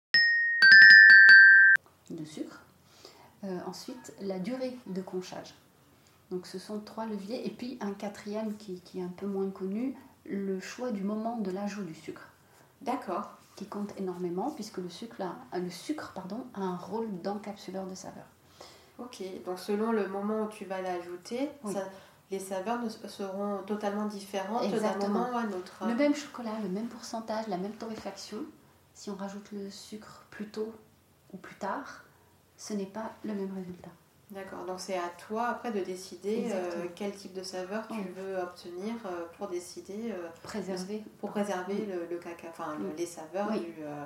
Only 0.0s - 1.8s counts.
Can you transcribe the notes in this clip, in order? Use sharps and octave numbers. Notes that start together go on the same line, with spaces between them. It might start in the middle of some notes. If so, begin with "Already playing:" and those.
A#6
G6
A6
A#6
A6
G6
G6